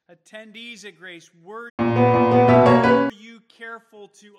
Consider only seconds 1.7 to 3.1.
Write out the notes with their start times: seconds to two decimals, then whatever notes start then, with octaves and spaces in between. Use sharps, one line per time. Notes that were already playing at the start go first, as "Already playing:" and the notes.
1.79 A#2
1.96 B3
2.14 A#2
2.31 B3
2.48 B2 E5
2.66 A#3 C#5
2.83 C#4 B4